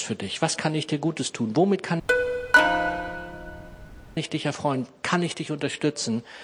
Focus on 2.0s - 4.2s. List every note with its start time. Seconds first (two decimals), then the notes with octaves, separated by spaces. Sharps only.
2.09 B4
2.54 F3 D#4 B5 F#6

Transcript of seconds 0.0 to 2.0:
für dich. Was kann ich dir Gutes tun? Womit kann